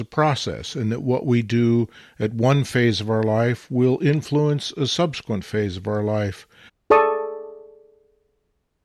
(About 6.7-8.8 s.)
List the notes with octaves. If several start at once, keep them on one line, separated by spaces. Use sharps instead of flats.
G#4 A4 D5 A5 C#6 D#6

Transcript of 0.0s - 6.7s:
process and that what we do at one phase of our life will influence a subsequent phase of our life